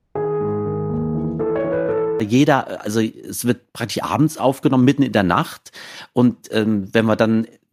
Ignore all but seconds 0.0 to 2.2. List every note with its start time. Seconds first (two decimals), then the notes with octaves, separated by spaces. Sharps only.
0.15 D#3 G#4
0.40 G#2
0.65 D#3
0.89 D#2
1.14 E3
1.39 E3 A4
1.56 C#5
1.64 E3
1.72 B4
1.89 E3 A4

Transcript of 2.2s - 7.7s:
jeder, also es wird praktisch abends aufgenommen, mitten in der Nacht. Und ähm, wenn wir dann